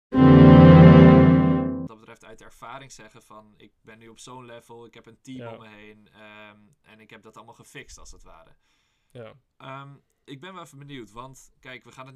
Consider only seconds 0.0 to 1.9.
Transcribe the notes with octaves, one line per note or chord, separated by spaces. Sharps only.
F2 D3 E3 G3 A#3 C4